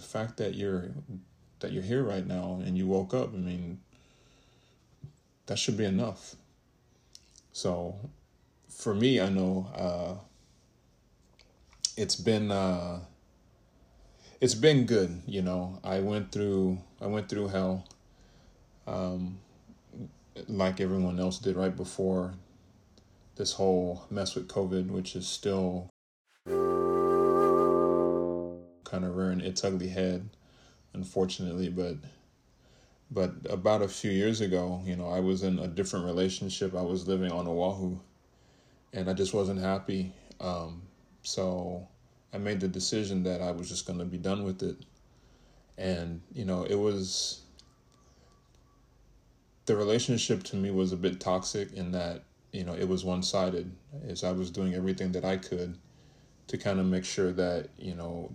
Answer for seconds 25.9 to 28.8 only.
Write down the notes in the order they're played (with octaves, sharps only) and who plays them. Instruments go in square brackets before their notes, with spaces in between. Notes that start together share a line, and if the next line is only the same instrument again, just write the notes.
[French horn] F2 [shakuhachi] G4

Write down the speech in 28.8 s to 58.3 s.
kind of rearing its ugly head, unfortunately. But but about a few years ago, you know, I was in a different relationship. I was living on Oahu, and I just wasn't happy. Um, so I made the decision that I was just going to be done with it and you know it was the relationship to me was a bit toxic in that you know it was one-sided as i was doing everything that i could to kind of make sure that you know